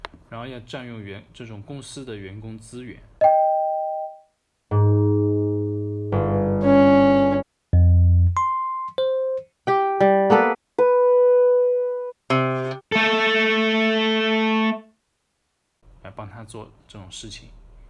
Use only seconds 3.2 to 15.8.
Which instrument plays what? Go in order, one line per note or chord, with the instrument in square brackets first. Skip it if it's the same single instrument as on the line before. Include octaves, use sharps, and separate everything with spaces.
[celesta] D#5 G5
[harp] G#2
G1
[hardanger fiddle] C#4
[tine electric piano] F2
C6
C5
[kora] G4 G5
G3
A#3 B3 A4 B4
[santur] B4
[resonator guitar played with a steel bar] C3
[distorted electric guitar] A3 A4